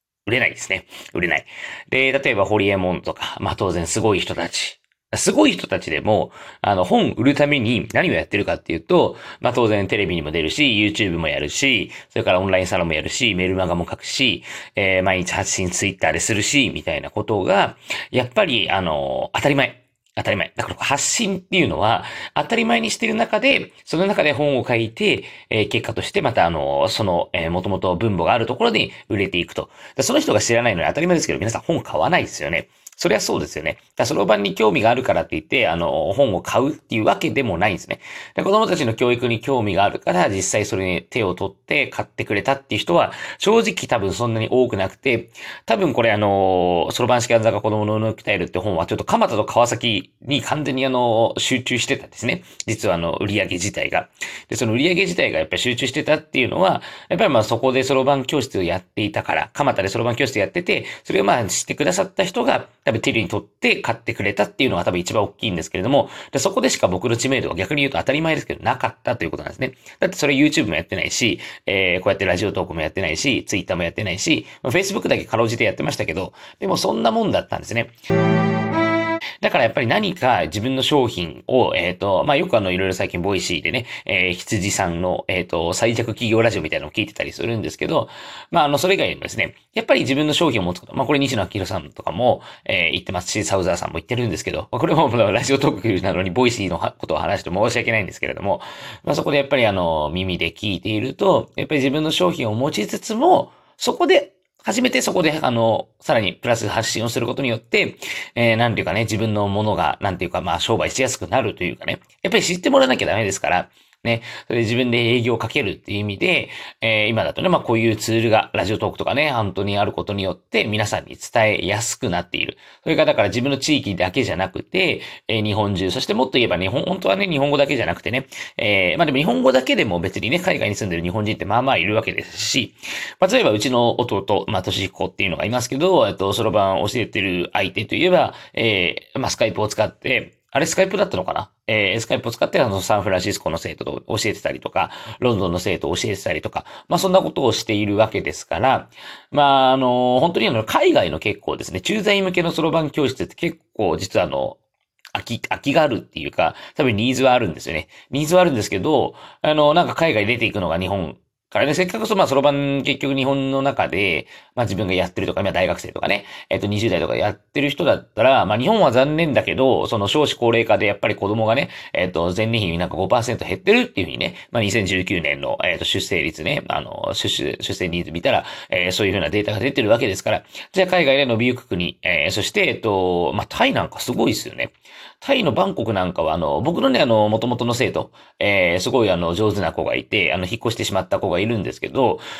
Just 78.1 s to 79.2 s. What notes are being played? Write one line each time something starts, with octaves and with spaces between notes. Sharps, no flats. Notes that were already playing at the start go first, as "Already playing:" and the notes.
Already playing: A2 E3 G3 G4
E4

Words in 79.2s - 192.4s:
だからやっぱり何か自分の商品を、えっ、ー、と、まあよくあのいろいろ最近ボイシーでね、えー、羊さんの、えっ、ー、と、最弱起業ラジオみたいなのを聞いてたりするんですけど、まああの、それ以外にもですね、やっぱり自分の商品を持つこと、まあこれ西野明さんとかも、えー、言ってますし、サウザーさんも言ってるんですけど、これもラジオトークなのにボイシーのことを話して申し訳ないんですけれども、まあ、そこでやっぱりあの、耳で聞いていると、やっぱり自分の商品を持ちつつも、そこで初めてそこで、あの、さらにプラス発信をすることによって、えー、なんていうかね、自分のものが、なんていうか、まあ、商売しやすくなるというかね、やっぱり知ってもらわなきゃダメですから、ね、それで自分で営業をかけるっていう意味で、えー、今だとね、まあこういうツールが、ラジオトークとかね、本当にあることによって皆さんに伝えやすくなっている。それからだから自分の地域だけじゃなくて、えー、日本中、そしてもっと言えば日本、本当はね、日本語だけじゃなくてね、えー、まあでも日本語だけでも別にね、海外に住んでる日本人ってまあまあいるわけですし、まあ例えばうちの弟、まあ年彦っていうのがいますけど、えっと、そろばん教えてる相手といえば、えー、まあスカイプを使って、あれスカイプだったのかな？えー、スカイプを使ってあのサンフランシスコの生徒と教えてたりとか、ロンドンの生徒を教えてたりとか、まあそんなことをしているわけですから、まああの、本当にあの、海外の結構ですね、駐在向けのそろばん教室って結構実はあの、空き、空きがあるっていうか、多分ニーズはあるんですよね。ニーズはあるんですけど、あの、なんか海外出ていくのが日本 からね、せっかくそ、まあ、そろばん結局日本の中で、まあ自分がやってるとか、今大学生とかね、えっ、と20代とかやってる人だったら、まあ日本は残念だけど、その少子高齢化でやっぱり子供がね、えっ、と前年比になんか5%減ってるっていうふうにね、まあ2019年の、えっ、と出生率ね、あの、出出、出生ニーズ見たら、えー、そういうふうなデータが出てるわけですから、じゃあ海外で伸びゆく国、えー、そして、えっ、と、まあタイなんかすごいですよね。タイのバンコクなんかは、あの、僕のね、あの、元々の生徒、えー、すごいあの、上手な子がいて、あの、引っ越してしまった子がいるんですけど、